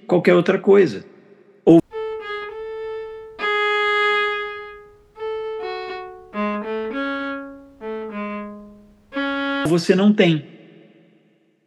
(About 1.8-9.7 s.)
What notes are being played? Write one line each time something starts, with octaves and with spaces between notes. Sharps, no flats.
A4
G#4
A4
G#4
A4
F#4
G#3
A3
C#4
A3
G#3
C#4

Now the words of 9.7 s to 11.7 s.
você não tem.